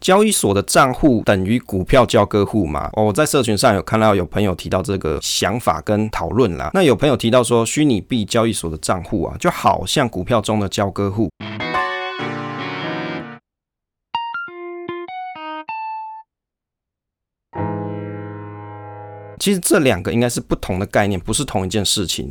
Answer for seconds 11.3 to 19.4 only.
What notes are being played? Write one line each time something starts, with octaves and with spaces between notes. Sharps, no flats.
G#2 E4
E3 B3 D#4 F#4 C7
C#5 F#5 A5 C6 D6 A6
A#2 D3 G3
C#4 F#4
E3 D#4
A#5
F6
F4
F4
F#5
D#4
A5
G#2 E3 A#5